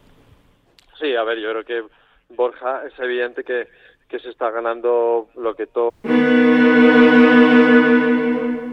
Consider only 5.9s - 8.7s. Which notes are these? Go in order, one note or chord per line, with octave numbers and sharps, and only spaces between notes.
D#3 B3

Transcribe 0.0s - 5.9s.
Sí, a ver, yo creo que Borja es evidente que, que se está ganando lo que